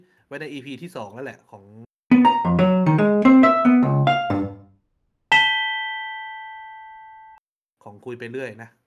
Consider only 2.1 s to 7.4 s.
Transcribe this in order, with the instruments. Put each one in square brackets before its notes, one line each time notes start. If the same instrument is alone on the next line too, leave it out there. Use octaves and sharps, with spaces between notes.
[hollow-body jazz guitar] B3
A#5
F2
F#3
D#3
G#3
C4
E5
B3
C#2
F5
G2
[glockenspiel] A5 G6 B6 E7 G7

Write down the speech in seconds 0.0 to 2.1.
ไว้ในอีพีที่สองแล้วแหละของ